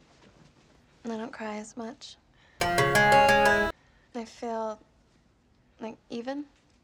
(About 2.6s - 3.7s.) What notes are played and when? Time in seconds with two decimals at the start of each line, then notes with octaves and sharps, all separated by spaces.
2.61 F3
2.78 C#3
2.95 G#3
3.12 C#4
3.29 G#3
3.45 E4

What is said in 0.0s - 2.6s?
And I don't cry as much.